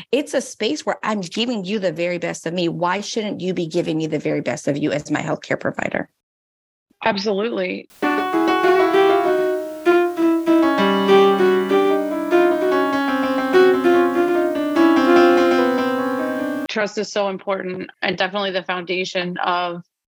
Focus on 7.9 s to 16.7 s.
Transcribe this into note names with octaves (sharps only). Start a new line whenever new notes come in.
D4 F#4
F#4
E4 G#4
F#4
F4 F#4
E4
G4
F4
D#4 F#4
F4
E4
D#4 E4
C#4
G3
G4
F#4
D4 G4
D#4
E4
D#4 F4
D#4
F#4
C#4
C#4
C4
C4
C4
C4 F#4
C4
F4
C#4
D4 F4
D#4
D4
C#4 E4
C4
F4
C4
C4
C4
B3
C4
C#4
D#4
D4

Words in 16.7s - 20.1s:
Trust is so important and definitely the foundation of